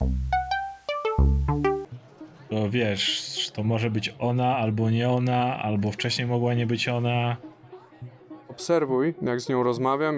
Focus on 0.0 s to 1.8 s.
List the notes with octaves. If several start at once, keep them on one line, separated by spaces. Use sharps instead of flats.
C2
F#5
G5
D5
A4
C#2
D3
G4